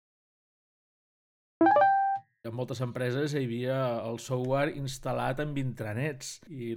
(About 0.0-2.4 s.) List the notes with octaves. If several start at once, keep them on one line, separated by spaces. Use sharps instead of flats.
E4
G5
G#5
D5
G5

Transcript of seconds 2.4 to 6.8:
en moltes empreses hi havia el software instal·lat amb intranets i